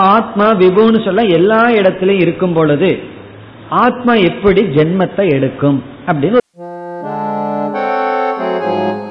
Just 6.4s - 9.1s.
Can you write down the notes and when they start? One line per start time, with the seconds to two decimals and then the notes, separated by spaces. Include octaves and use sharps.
6.56 F3
7.02 D3 G#3 D4
7.74 C4 A4 C#5 F#5 G5
8.38 F#3 A3 C4 G#4 C5
8.60 G#2 F3 F#3 G#4 G#5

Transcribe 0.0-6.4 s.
ஆத்மா விபுன்னு சொல்ல எல்லா இடத்திலும் இருக்கும் பொழுது ஆத்மா எப்படி ஜென்மத்தை எடுக்கும் அப்படின்னு